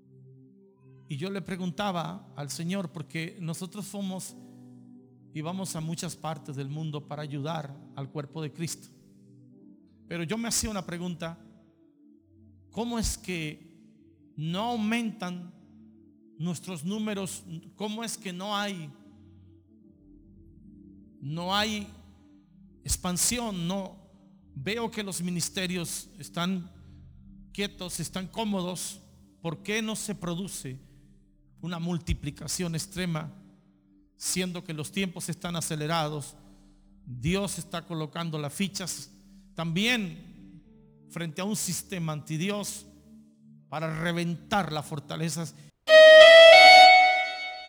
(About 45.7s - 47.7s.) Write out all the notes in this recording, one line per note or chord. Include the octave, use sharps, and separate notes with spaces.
D#5
E5
F#5